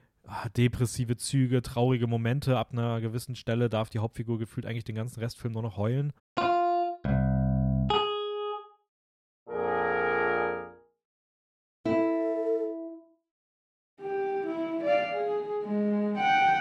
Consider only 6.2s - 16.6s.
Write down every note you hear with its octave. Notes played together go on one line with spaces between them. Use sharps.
F4
C2
G#4
A#1 F2 A#2 G#4 A#4
E4 A4
G4
E4
D5 F5
G#4
G#3
F#5 G5